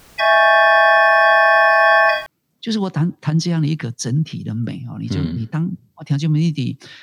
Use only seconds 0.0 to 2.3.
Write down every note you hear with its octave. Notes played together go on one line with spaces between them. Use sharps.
D#5 E5 G#5 C#6 G6 A6